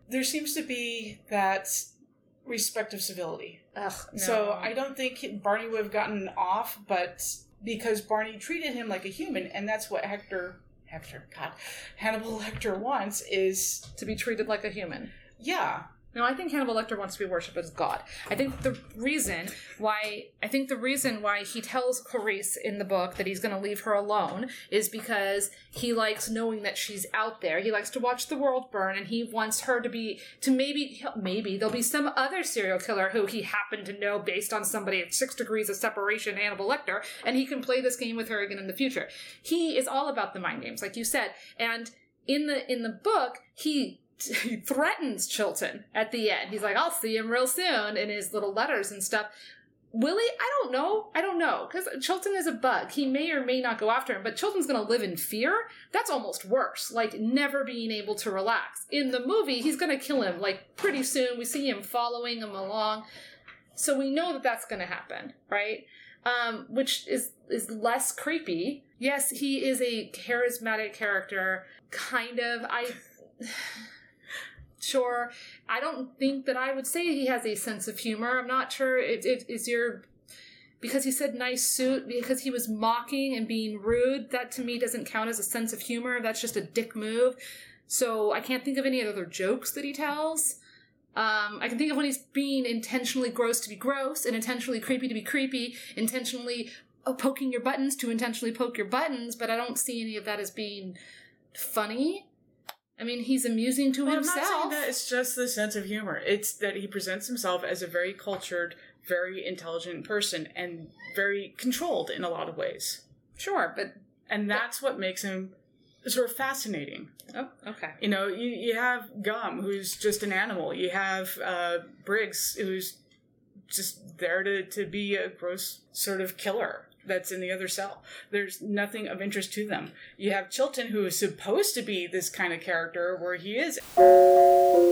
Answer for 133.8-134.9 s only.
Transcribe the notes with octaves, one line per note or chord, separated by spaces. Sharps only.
F#4 C#5 F5
F5
F4 C5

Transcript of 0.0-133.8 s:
There seems to be that respect of civility. Ugh. No. So I don't think Barney would have gotten off, but because Barney treated him like a human, and that's what Hector, Hector, God, Hannibal Lecter wants is, to be treated like a human. yeah. No, I think Hannibal Lecter wants to be worshipped as God. I think the reason why I think the reason why he tells Clarice in the book that he's going to leave her alone is because he likes knowing that she's out there. He likes to watch the world burn, and he wants her to be to maybe maybe there'll be some other serial killer who he happened to know based on somebody at six degrees of separation, Hannibal Lecter, and he can play this game with her again in the future. He is all about the mind games, like you said, and in the in the book he he threatens Chilton at the end. He's like, I'll see him real soon in his little letters and stuff. Willie. I don't know. I don't know. Because Chilton is a bug. He may or may not go after him, but Chilton's going to live in fear. That's almost worse. Like never being able to relax. In the movie, he's going to kill him. Like pretty soon, we see him following him along. So we know that that's going to happen, right? Um, which is is less creepy. Yes, he is a charismatic character. Kind of. I. sure. I don't think that I would say he has a sense of humor. I'm not sure. It, it, is your because he said nice suit because he was mocking and being rude. That to me doesn't count as a sense of humor. That's just a dick move. So I can't think of any other jokes that he tells. Um, I can think of when he's being intentionally gross to be gross and intentionally creepy to be creepy, intentionally oh, poking your buttons to intentionally poke your buttons, but I don't see any of that as being funny. I mean, he's amusing to Well, I'm not saying that it's just the sense of humor. It's that he presents himself as a very cultured, very intelligent person and very controlled in a lot of ways. Sure, but And that's what makes him sort of fascinating. oh, okay. You know, you, you have Gumb, who's just an animal. You have uh, Miggs, who's just there to, to be a gross sort of killer that's in the other cell. There's nothing of interest to them. You have Chilton, who is supposed to be this kind of character where he is